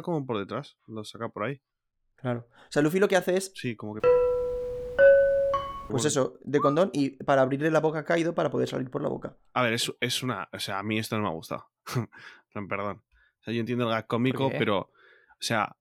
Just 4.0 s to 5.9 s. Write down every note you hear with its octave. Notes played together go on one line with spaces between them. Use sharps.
B4
C#5
C#6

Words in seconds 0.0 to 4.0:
como por detrás. Los saca por ahí. Claro. O sea, Luffy lo que hace es. Sí, como que